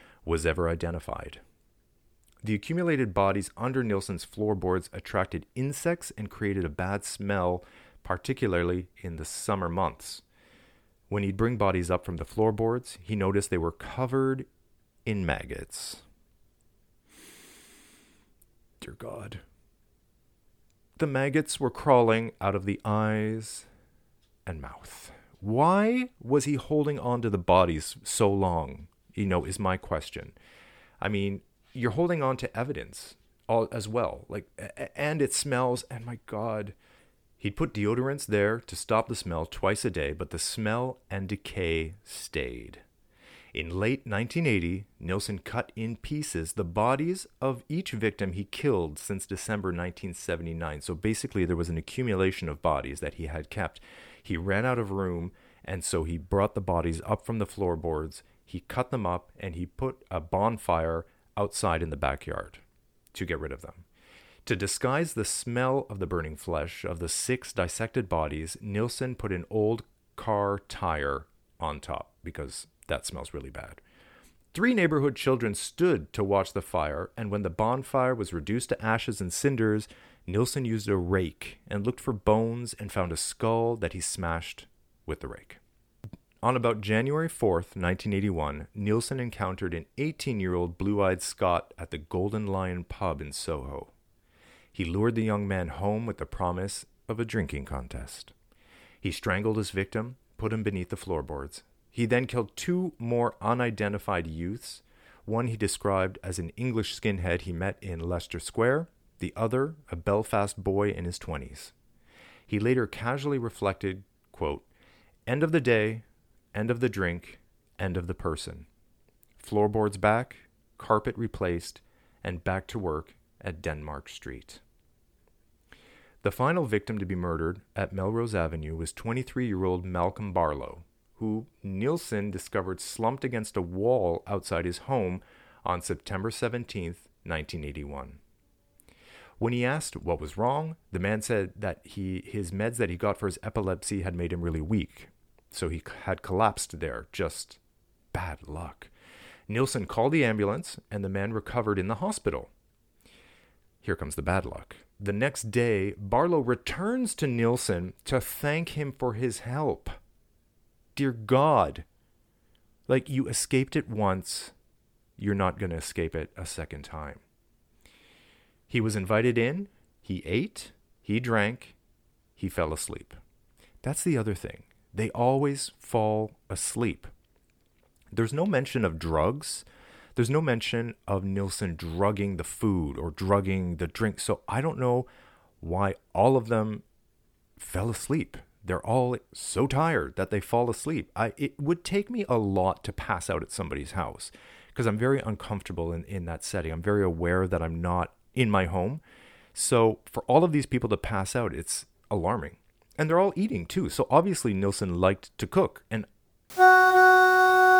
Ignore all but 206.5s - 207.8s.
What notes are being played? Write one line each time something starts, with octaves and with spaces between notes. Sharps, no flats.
F#4
F#4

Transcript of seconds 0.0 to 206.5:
was ever identified. The accumulated bodies under Nilsen's floorboards attracted insects and created a bad smell, particularly in the summer months. When he'd bring bodies up from the floorboards, he noticed they were covered in maggots. Dear God. The maggots were crawling out of the eyes and mouth. Why was he holding on to the bodies so long? You know, is my question. I mean, you're holding on to evidence all, as well. Like, and it smells, and my God. He'd put deodorants there to stop the smell twice a day, but the smell and decay stayed. In late 1980, Nilsen cut in pieces the bodies of each victim he killed since December 1979. So basically, there was an accumulation of bodies that he had kept. He ran out of room, and so he brought the bodies up from the floorboards. He cut them up, and he put a bonfire outside in the backyard to get rid of them. To disguise the smell of the burning flesh of the six dissected bodies, Nilsen put an old car tire on top because that smells really bad. Three neighborhood children stood to watch the fire, and when the bonfire was reduced to ashes and cinders, Nilsen used a rake and looked for bones and found a skull that he smashed with the rake. On about January 4th, 1981, Nilsen encountered an 18 year old blue eyed Scot at the Golden Lion pub in Soho. He lured the young man home with the promise of a drinking contest. He strangled his victim, put him beneath the floorboards, he then killed two more unidentified youths. One he described as an English skinhead he met in Leicester Square, the other a Belfast boy in his 20s. He later casually reflected, quote, End of the day, end of the drink, end of the person. Floorboards back, carpet replaced, and back to work at Denmark Street. The final victim to be murdered at Melrose Avenue was 23 year old Malcolm Barlow, who Nielsen discovered slumped against a wall outside his home on September 17, 1981. When he asked what was wrong, the man said that he, his meds that he got for his epilepsy had made him really weak. So he had collapsed there. Just bad luck. Nielsen called the ambulance, and the man recovered in the hospital. Here comes the bad luck. The next day, Barlow returns to Nielsen to thank him for his help dear God, like you escaped it once, you're not going to escape it a second time. He was invited in, he ate, he drank, he fell asleep. That's the other thing. They always fall asleep. There's no mention of drugs. There's no mention of Nilsen drugging the food or drugging the drink. So I don't know why all of them fell asleep they're all so tired that they fall asleep. I, it would take me a lot to pass out at somebody's house because I'm very uncomfortable in, in that setting. I'm very aware that I'm not in my home. So for all of these people to pass out, it's alarming. And they're all eating too. So obviously Nilsen liked to cook and